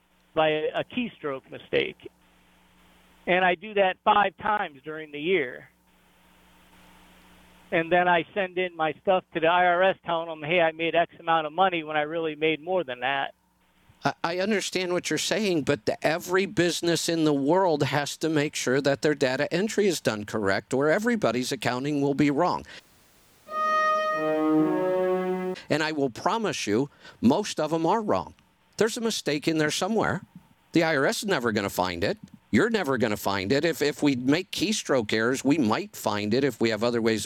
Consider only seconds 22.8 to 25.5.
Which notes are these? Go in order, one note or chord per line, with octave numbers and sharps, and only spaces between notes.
D#5
D#3
F#3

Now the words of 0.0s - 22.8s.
by a, a keystroke mistake, and I do that five times during the year, and then I send in my stuff to the IRS telling them, hey, I made X amount of money when I really made more than that. I, understand what you're saying, but the, every business in the world has to make sure that their data entry is done correct, or everybody's accounting will be wrong.